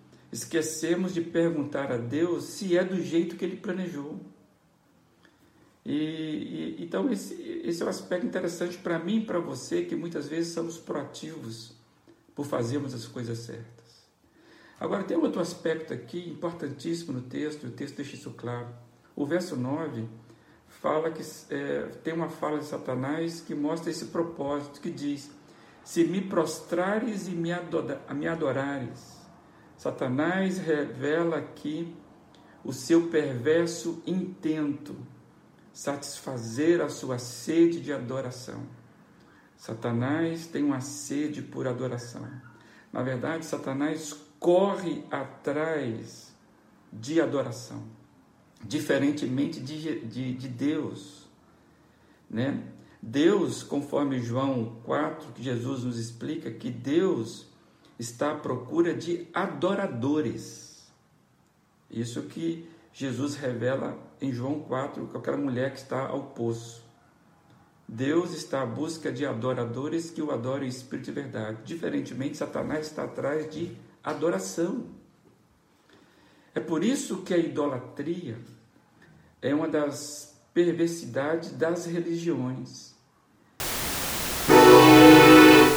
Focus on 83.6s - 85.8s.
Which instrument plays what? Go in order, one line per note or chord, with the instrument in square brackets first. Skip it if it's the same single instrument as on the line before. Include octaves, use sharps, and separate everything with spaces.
[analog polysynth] C3 D#3 D#4 F#4 A4 B4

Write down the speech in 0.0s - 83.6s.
esquecemos de perguntar a Deus se é do jeito que Ele planejou. E, e, então, esse, esse é um aspecto interessante para mim e para você, que muitas vezes somos proativos por fazermos as coisas certas. Agora, tem outro aspecto aqui importantíssimo no texto, e o texto deixa isso claro. O verso 9 fala que é, tem uma fala de Satanás que mostra esse propósito, que diz: Se me prostrares e me, me adorares. Satanás revela aqui o seu perverso intento, satisfazer a sua sede de adoração. Satanás tem uma sede por adoração. Na verdade, Satanás corre atrás de adoração, diferentemente de, de, de Deus. Né? Deus, conforme João 4, que Jesus nos explica, que Deus está à procura de adoradores. Isso que Jesus revela em João 4, com aquela mulher que está ao poço. Deus está à busca de adoradores que o adorem em espírito e verdade. Diferentemente, Satanás está atrás de adoração. É por isso que a idolatria é uma das perversidades das religiões.